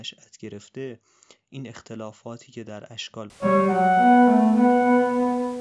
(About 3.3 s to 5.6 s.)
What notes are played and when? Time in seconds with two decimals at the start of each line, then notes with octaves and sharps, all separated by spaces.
3.42 G3 C#5
3.69 F#3 F#5
3.98 B3
4.27 A3
4.55 B3 F#5
4.84 B3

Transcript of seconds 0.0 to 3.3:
نشأت گرفته این اختلافاتی که در اشکال